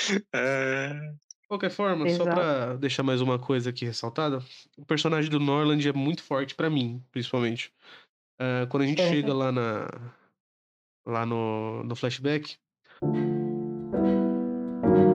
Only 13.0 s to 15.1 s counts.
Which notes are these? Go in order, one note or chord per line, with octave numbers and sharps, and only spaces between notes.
D3 F3 A3
G3 B3 E4
G2 D#3 F#3 A#3 C#4